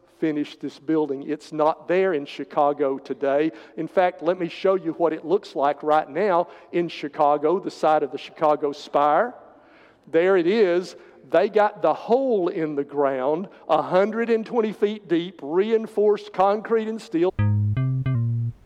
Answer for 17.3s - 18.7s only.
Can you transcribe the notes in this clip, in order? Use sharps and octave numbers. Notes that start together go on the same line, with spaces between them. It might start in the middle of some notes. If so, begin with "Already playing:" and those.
G#2
C3
C3
A#2